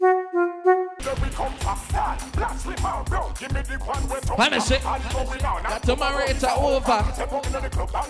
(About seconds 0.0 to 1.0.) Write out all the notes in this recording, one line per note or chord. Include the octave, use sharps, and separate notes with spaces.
F#4
F4
F#4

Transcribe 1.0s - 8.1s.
give me. Got tomorrow it's over. And.